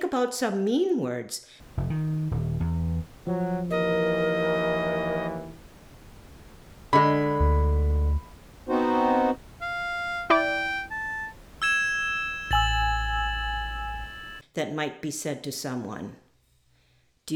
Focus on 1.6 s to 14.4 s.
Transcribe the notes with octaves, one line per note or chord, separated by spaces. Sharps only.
F1
D#3
D#1
E2
F3 F#3
D#2 E3 A#4 D#5
D3 G#3 B5
D2
B3 C4 D#4 F#4 C5
F5
E4 D5 G5
A5
E6 G#6 E7
A1 G#5 E6 A6 F#7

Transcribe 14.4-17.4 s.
that might be said to someone. Do